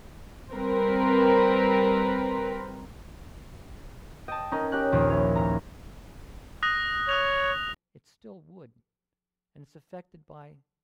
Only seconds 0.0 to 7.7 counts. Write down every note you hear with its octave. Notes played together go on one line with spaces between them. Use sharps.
G3 C4 A#4 B4
D#5 G5 A5
C#4 D#4 A#4
C#4 G4 F#6
A#1 D#2 F4
E4 C#5
A#2 A#5
D#6 F#6 A#6
C#5 D#6 F#6 F7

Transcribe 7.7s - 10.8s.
it's still wood. And it's affected by